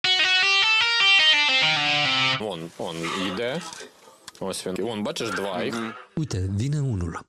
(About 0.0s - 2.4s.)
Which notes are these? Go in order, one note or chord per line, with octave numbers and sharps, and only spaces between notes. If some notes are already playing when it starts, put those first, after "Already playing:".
F#4
D#4
F#4
G4
A4
A#4
G4
D#4
D4
C4
D#3
D3
C3